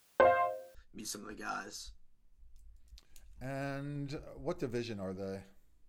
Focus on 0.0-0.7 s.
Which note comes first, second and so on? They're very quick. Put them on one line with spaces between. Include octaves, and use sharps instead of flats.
C5 D#5 F5